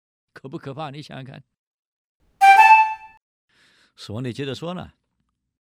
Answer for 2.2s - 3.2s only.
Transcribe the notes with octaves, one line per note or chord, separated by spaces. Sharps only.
G5
A5